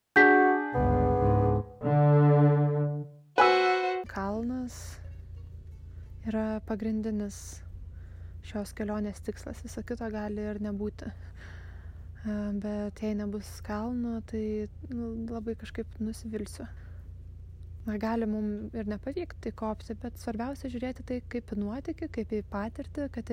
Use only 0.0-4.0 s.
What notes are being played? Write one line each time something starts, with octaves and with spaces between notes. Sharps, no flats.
D4 F#4 G#4 G6 B6
G1 C#2 B3
C#2 G#2
D3
F#4 B4 C5 G#5 E6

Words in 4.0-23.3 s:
kalnas yra pagrindinis šios kelionės tikslas. Viso kito gali ir nebūti. E, bet jei nebus kalno, tai nu, labai kažkaip nusivilsiu. Na, gali mums ir nepavykti kopti, bet svarbiausia žiūrėti tai kaip į nuotykį, kaip į patirtį, kad